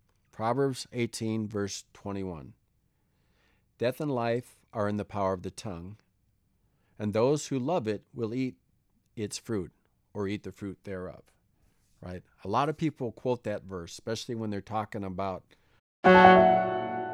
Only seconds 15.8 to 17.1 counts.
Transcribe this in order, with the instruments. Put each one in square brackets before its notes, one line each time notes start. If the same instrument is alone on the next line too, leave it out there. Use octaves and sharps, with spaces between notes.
[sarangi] F#3 [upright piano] F#5
[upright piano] A5
F#5
E5